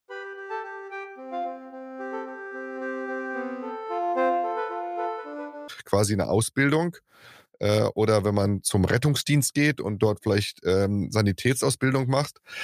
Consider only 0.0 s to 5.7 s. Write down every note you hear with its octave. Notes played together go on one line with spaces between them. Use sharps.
G4 B4 B5
G4
A4 A5
G4
G4 G5
C4
F4 F5
C4
C4
G4
A4
G4
C4
G4
C4
B3
A4
F4
C4 F4 C5
A4
B4
F4
A4 B4
B4
D4
B4
D4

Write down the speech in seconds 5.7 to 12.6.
quasi eine Ausbildung äh, oder wenn man zum Rettungsdienst geht und dort vielleicht ähm, Sanitätsausbildung macht,